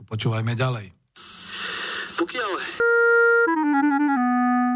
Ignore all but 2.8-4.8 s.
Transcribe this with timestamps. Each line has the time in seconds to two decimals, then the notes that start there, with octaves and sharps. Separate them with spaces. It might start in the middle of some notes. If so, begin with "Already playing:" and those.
Already playing: A#4
3.47 E4
3.56 D#4
3.64 D4
3.73 C#4
3.82 D4
3.91 C#4
3.99 D4
4.08 C#4
4.17 B3